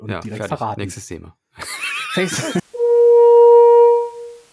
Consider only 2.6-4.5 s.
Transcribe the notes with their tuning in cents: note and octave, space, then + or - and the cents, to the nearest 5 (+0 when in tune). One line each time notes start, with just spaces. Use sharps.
A#4 +25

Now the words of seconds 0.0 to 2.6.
und Ja, direkt fertig. verraten. Nächstes Thema. Face